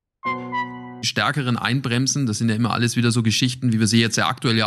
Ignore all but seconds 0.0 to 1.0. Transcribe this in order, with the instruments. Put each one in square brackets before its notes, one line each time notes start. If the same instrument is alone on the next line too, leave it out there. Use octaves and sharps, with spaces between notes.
[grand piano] B2 F#3 B3 F#4 C5 [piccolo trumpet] C6
[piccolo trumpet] B5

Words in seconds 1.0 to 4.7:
stärkeren einbremsen. Das sind ja immer alles wieder so Geschichten, wie wir sie jetzt ja aktuell ja